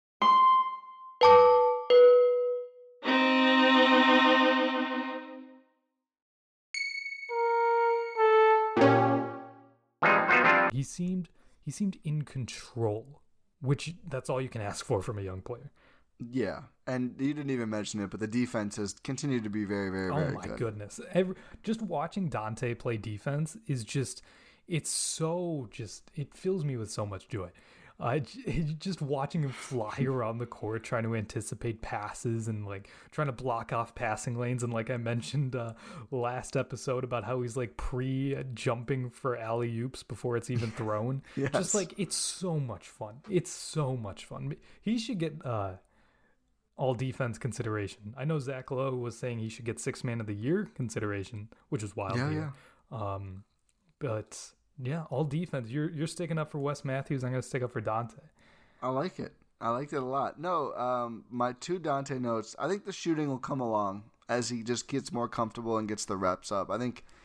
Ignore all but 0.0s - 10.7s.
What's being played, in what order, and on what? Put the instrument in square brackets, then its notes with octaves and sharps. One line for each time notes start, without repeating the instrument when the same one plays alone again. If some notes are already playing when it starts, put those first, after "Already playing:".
[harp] C6
[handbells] B4 A5 D6
B4
[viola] C4 D#4
[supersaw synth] C#7
[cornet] A#4
A4
[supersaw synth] A#2 C#4 [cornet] G4
[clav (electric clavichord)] E3 F3 G3 G#3 C4 D#4
B3 D#4 F4 F#4 C5
F3 G3 C4 D4 F4